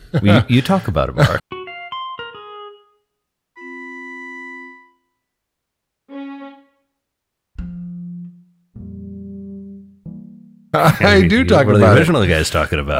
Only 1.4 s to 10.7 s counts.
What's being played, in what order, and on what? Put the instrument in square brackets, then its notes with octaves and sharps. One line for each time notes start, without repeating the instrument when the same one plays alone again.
[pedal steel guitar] F#4
F5
C6
A#4
G#4
[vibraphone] C4 F4 [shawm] B5
[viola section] C#4
[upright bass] F3
[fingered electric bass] F2 A#2 [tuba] G3
[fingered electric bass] E3 G3 A#3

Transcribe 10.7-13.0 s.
I, do talk about it the original guys talking about.